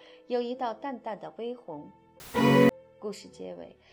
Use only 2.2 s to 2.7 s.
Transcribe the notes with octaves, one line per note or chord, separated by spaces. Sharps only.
C#3 F#3 A#3 C#4 B4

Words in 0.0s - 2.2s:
有一道淡淡的微红。